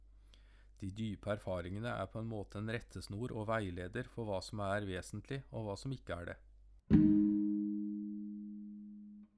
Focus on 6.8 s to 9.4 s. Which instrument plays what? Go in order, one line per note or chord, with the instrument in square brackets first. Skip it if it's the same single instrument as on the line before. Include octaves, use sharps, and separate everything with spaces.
[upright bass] G#3 D#4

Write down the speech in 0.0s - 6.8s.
De dype erfaringene er på en måte en rettesnor og veileder for hva som er vesentlig, og hva som ikke er det.